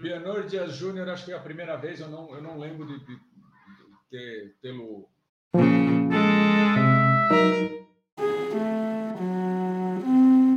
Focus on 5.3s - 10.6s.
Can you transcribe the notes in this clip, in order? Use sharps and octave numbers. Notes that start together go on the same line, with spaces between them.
A#2 C#3 F3
G#3 A4
C3 E5
F#3 D#4 A#4
G#4
A3
F#3
C4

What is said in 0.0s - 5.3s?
o Bianor Dias Júnior, acho que é a primeira vez, eu não, eu não lembro de, de- de tê-lo